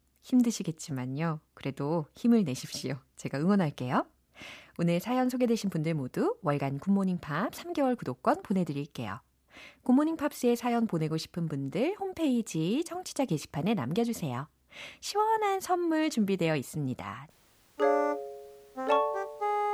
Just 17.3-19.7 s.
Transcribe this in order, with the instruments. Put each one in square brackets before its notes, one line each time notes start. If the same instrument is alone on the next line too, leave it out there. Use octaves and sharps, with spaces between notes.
[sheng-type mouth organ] D4 [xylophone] G#4 C#5 F5
[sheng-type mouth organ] C4
[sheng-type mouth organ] C#4 [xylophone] A4 D5 F#5 A5 C#6
[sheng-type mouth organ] G4
G#4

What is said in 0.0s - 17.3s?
힘드시겠지만요. 그래도 힘을 내십시오. 제가 응원할게요. 오늘 사연 소개되신 분들 모두 월간 굿모닝 팝 3개월 구독권 보내드릴게요. 굿모닝 팝스에 사연 보내고 싶은 분들 홈페이지 청취자 게시판에 남겨주세요. 시원한 선물 준비되어 있습니다.